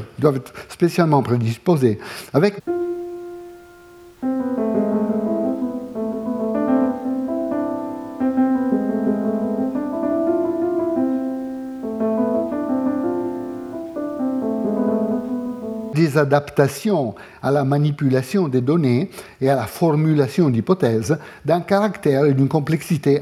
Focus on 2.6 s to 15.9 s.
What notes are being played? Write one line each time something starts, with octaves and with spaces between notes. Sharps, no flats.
F4
C4
B3
A3
G#3
A3
A3
E4
C4
B3
A3
A3
B3
A3
D4
C4
B3
C4
E4
D4
C4
C4
B3
G#3
A3
G#3
A3
B3
C4
D4
E4
D4
E4
F4
E4
F4
E4
C4
A3
A3
B3
E4
D4
C4
D4
F4
E4
D4
C4
A3
G#3
B3
A3
B3
B3
B3
A3